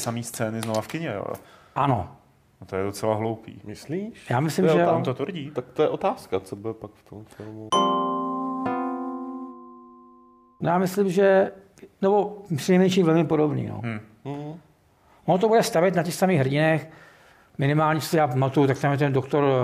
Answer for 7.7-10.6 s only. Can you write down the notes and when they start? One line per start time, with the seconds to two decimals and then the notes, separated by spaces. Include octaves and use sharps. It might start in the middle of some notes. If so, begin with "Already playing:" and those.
7.72 F3 G3 A#3 C4 C6
8.66 B3 F4